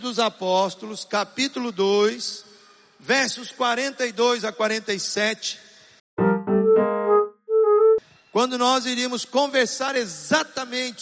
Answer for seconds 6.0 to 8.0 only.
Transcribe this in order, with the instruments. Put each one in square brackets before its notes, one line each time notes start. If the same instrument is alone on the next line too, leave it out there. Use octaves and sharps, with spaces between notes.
[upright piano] F3 G3 [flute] A#4
[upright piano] G3 A3
[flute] A4
[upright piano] G#3 A#3
[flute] G#4
A4
G#4
A4